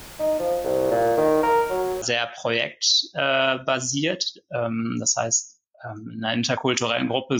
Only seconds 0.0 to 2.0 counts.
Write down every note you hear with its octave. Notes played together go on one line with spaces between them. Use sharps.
D#4
F3
C2
A#2
D#3
A#4
F#3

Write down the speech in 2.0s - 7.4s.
sehr projektbasiert. Äh, ähm, das heißt ähm, in einer interkulturellen Gruppe